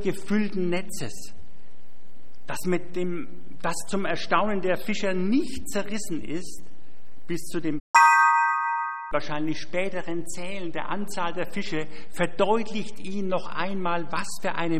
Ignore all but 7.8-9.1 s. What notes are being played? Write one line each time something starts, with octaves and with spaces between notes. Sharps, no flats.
A#5 C#6 D#6 G6 B6 D#7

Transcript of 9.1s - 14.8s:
wahrscheinlich späteren Zählen der Anzahl der Fische, verdeutlicht ihnen noch einmal, was für eine